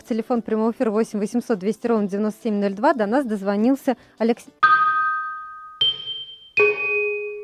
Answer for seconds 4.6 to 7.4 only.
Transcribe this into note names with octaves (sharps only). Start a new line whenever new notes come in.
D#6 G6
G7
G#4 D#7